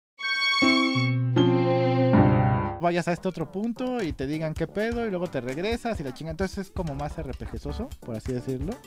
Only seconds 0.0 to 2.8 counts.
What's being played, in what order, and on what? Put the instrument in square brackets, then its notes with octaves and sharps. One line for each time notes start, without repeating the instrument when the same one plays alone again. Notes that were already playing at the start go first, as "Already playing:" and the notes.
[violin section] C#6 [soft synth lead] G6
[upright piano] C4 [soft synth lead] E4
[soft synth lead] B2
[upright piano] F3 C#4 G7 [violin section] C4
[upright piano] C#2 G2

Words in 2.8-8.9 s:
vayas a este otro punto y te digan qué pedo y luego te regresas y la chinga. Entonces es como más RPGoso, por así decirlo.